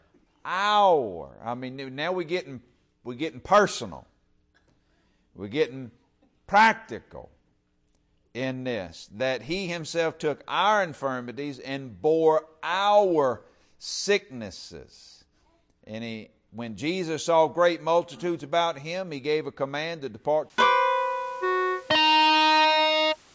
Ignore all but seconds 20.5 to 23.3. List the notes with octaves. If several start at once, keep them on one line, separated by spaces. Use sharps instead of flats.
B4 C5 D6
F#4
D#4 D#5 A#5